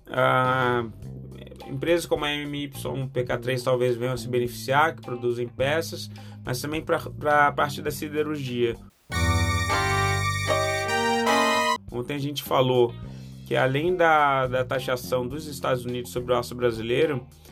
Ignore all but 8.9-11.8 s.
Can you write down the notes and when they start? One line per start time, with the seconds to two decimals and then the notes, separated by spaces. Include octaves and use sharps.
9.12 E2 G2 F#4 D6 A#6 C#7
9.70 G1 D4 E4 F4 G4
10.47 E4 G4 C#5 D#5
10.88 A#3 G5 A#5
11.26 A3 C#4 E4 D#5 B5 C6 B6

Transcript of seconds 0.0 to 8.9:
Ah, empresas como a MY, PK3 talvez venham a se beneficiar, que produzem peças, mas também para a parte da siderurgia.